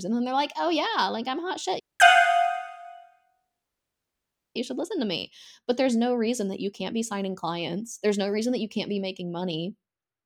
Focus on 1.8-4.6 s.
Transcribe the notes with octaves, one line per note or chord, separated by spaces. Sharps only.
F5 F#5 D#6 F#6 G6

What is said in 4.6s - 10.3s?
You should listen to me. But there's no reason that you can't be signing clients. There's no reason that you can't be making money